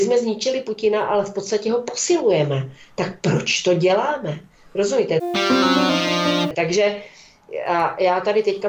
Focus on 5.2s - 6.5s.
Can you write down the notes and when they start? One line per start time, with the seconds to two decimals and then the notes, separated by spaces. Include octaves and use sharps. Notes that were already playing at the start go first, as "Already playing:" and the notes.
Already playing: F4
5.35 G3
5.50 C4
5.62 F#3 C#4
5.76 D4
5.89 F3 D#4
6.06 D4
6.25 D4